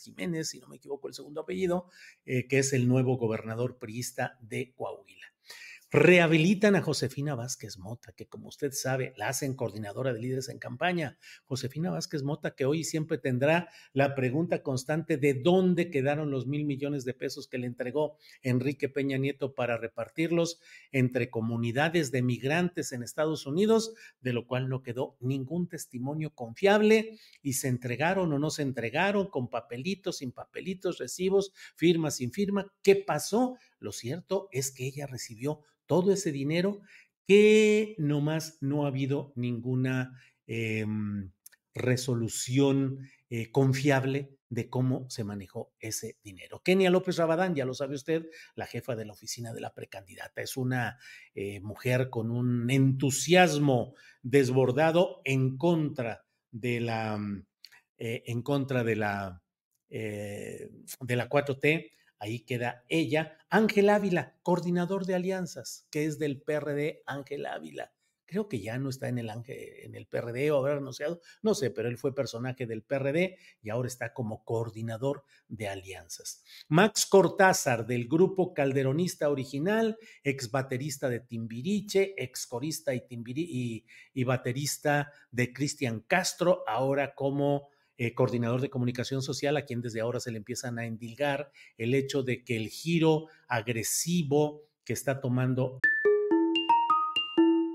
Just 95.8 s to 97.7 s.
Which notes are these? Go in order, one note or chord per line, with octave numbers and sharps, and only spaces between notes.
A6
G#4
E4
F7
A#5
D#6
F7
E4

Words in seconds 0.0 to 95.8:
Jiménez, si no me equivoco el segundo apellido, eh, que es el nuevo gobernador priista de Coahuila. Rehabilitan a Josefina Vázquez Mota, que como usted sabe, la hacen coordinadora de líderes en campaña. Josefina Vázquez Mota, que hoy siempre tendrá la pregunta constante de dónde quedaron los mil millones de pesos que le entregó Enrique Peña Nieto para repartirlos entre comunidades de migrantes en Estados Unidos, de lo cual no quedó ningún testimonio confiable y se entregaron o no se entregaron con papelitos, sin papelitos, recibos, firma, sin firma. ¿Qué pasó? Lo cierto es que ella recibió todo ese dinero que nomás no ha habido ninguna em, resolución eh, confiable de cómo se manejó ese dinero. Kenia López Rabadán, ya lo sabe usted, la jefa de la oficina de la precandidata, es una eh, mujer con un entusiasmo desbordado en contra de la, eh, en contra de la, de la 4T, Ahí queda ella. Ángel Ávila, coordinador de alianzas, que es del PRD, Ángel Ávila. Creo que ya no está en el, PRD o habrá anunciado, no sé, pero él fue personaje del PRD y ahora está como coordinador de alianzas. Max Cortázar, del grupo calderonista original, ex baterista de Timbiriche, ex corista y, y, y baterista de Cristian Castro, ahora como eh, coordinador de comunicación social, a quien desde ahora se le empiezan a endilgar el hecho de que el giro agresivo que está tomando